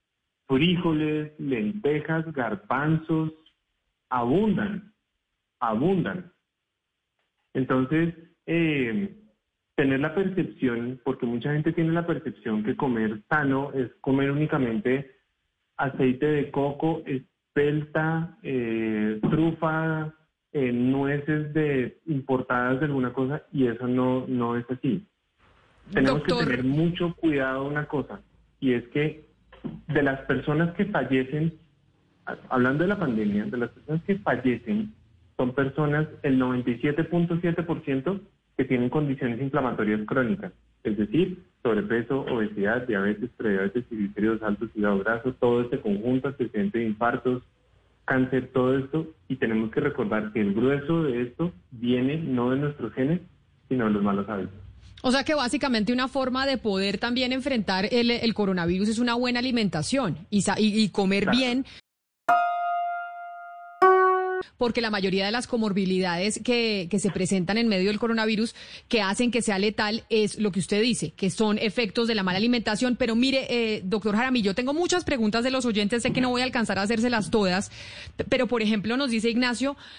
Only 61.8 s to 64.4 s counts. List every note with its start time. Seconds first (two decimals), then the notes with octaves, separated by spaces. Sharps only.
62.29 F5 D#6
63.82 F#4